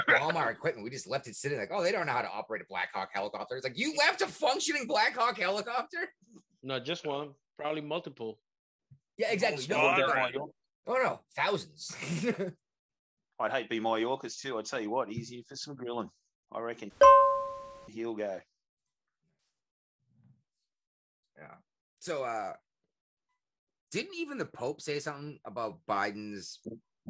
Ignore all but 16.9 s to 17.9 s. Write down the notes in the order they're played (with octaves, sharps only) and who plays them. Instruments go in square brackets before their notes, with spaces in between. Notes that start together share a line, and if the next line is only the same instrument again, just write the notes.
[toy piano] C#5 C6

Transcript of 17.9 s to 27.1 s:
he'll go. Yeah. So uh didn't even the Pope say something about Biden's